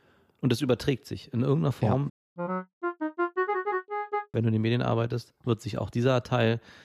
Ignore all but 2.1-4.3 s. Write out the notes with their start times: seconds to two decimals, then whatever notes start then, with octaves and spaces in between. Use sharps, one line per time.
2.38 F3
2.48 F#3
2.83 F4
3.01 D#4
3.19 F4
3.37 F#4
3.48 G#4
3.54 F#4
3.66 G#4
3.72 F#4
3.91 G#4
4.13 G#4